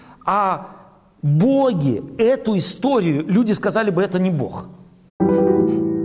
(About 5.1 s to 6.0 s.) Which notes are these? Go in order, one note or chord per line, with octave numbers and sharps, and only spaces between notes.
F#2 E3 G3 G4
B4
G4
F#4
A2 E3 G3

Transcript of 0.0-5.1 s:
о Боге эту историю, люди сказали бы, это не Бог.